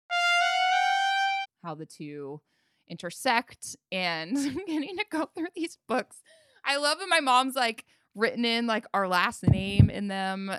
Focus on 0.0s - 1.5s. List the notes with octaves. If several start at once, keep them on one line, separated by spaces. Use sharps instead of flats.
F5
F#5
G5